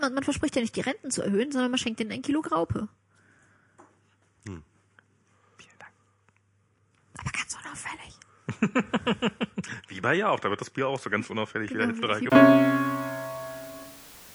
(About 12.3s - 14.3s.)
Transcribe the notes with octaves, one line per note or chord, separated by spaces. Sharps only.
C3 C#4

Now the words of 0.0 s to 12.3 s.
Man, man verspricht ja nicht, die Renten zu erhöhen, sondern man schenkt ihnen ein Kilo Graupe. vielen Dank. Aber ganz unauffällig. Wie bei Jauch, da wird das Bier auch so ganz unauffällig wieder Genau, hinten wie